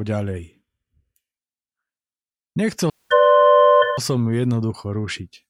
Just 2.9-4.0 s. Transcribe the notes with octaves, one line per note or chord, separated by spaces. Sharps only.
B4 D5 C6